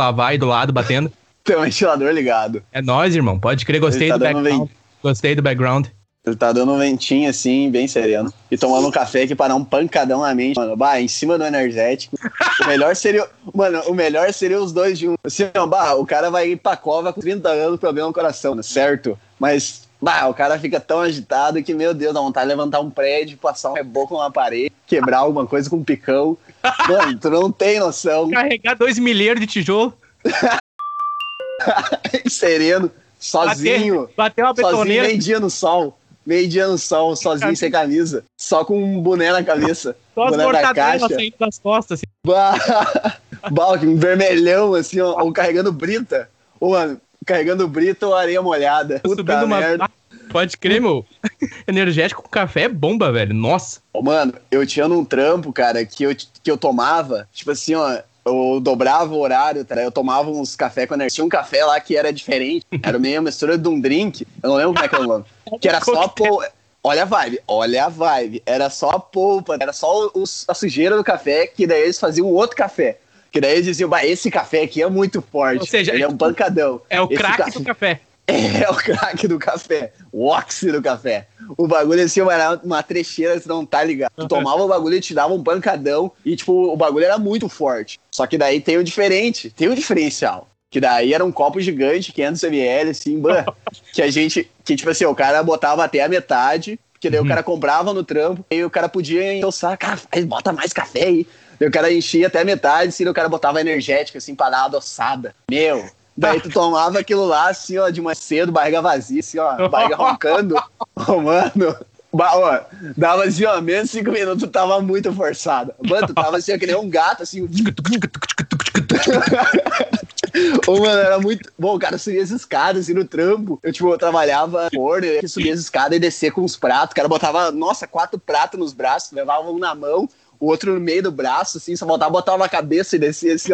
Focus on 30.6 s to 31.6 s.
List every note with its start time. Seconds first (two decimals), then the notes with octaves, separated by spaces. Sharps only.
30.79 D6
30.99 D6
31.20 F7
31.40 C5